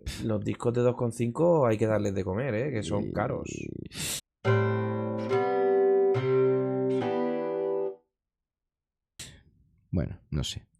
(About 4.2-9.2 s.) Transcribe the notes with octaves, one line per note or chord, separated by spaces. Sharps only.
A2 G3 C4
C3 G3 B3
C3 G3 C4 G4
E3 B3 D4 G4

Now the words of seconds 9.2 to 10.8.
Bueno, no sé.